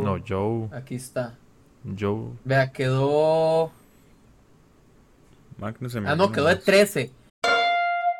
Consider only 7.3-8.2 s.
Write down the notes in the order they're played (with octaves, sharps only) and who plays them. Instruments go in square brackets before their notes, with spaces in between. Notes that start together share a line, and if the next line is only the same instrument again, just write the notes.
[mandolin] F5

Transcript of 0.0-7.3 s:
No, Joe. Aquí está. Joe. Vea, quedó. Magnussen. Ah, no, quedó de 13.